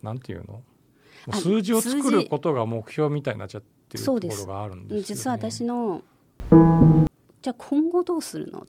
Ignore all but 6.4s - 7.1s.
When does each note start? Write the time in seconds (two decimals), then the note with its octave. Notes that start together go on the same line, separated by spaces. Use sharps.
6.52 E3
6.80 D#3 A#3